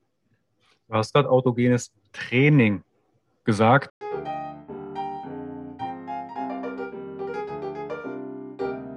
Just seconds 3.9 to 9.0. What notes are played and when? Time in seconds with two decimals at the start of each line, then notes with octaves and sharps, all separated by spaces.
4.01 G#4
4.11 D2 D3 F3 G4 A#4
4.25 D#5 G5
4.68 D#2 D3 G3
4.95 G5 A#5
5.23 F2 D3 G#3
5.79 G#2 F3 C4 G5 A#5
6.07 F5 G#5
6.29 A#5
6.35 C2 C3 G3 C4 F5 G#5
6.50 D5 F5
6.63 A#4 D5
6.77 G4 A#4
6.91 F2 D#3 G3 A#3
7.19 G4
7.27 A#4
7.34 G#4
7.47 D2 D3 F3 G#4
7.62 G4
7.75 G#4
7.90 A#4 D5
8.03 C3 G3 D4 F4
8.59 D2 C3 G3 A#3 D#4 G4 A#4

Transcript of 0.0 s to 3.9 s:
Du hast gerade autogenes Training gesagt,